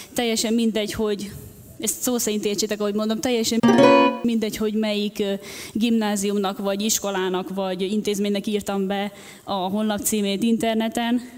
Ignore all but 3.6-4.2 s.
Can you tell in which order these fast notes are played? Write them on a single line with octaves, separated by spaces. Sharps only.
A#3 G4 F4 C#4 B4